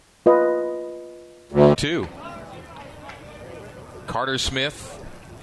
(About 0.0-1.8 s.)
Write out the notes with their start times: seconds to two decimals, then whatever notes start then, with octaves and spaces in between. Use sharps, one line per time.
0.26 F4 B4 D#5
1.52 D2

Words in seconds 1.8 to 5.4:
two. Carter Smith,